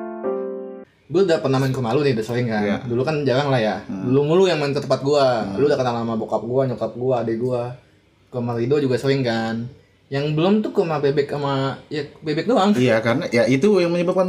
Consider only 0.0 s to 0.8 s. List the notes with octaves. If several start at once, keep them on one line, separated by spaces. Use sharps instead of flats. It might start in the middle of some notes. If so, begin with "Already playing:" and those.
Already playing: A3 F4 A4
G3 C4 G4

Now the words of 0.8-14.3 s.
gue udah pernah main ke rumah lu nih udah sering kan. Iya. dulu kan jarang lah ya. Dulu mulu yang main ke tempat gue lu udah kenal sama bokap gue nyokap gue adik gue ke rumah Rido juga sering kan yang belum tuh rumah bebek sama ya bebek doang iya karena ya itu yang menyebabkan